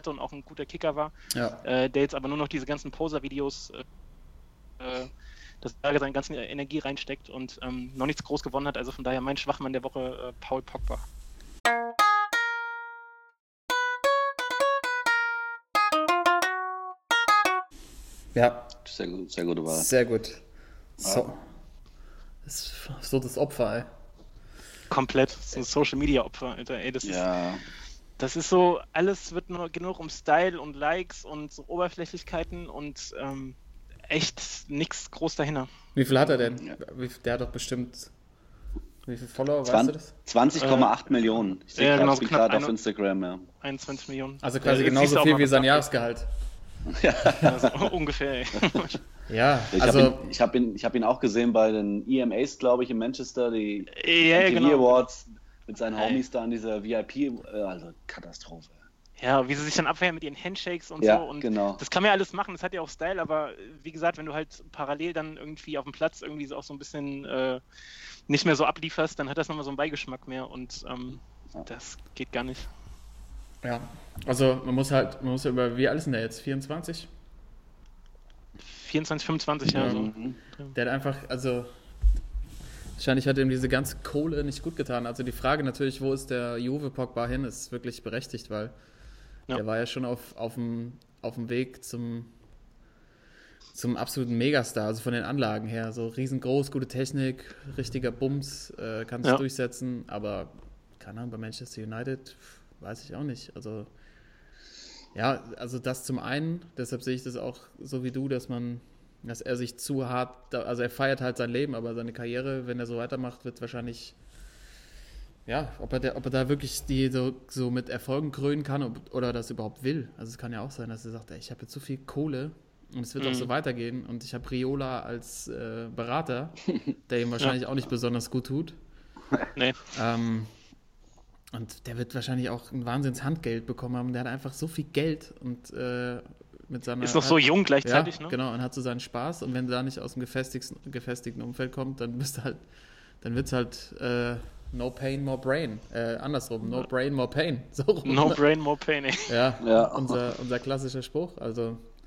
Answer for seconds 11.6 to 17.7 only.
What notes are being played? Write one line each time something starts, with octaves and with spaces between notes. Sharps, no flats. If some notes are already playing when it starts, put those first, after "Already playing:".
A#3
G#4
A#4
B4
C#5
B4
B4
C#5
B4
A#4
G#4
D#4
F4
F4
F#4
A#4
G#4
F#4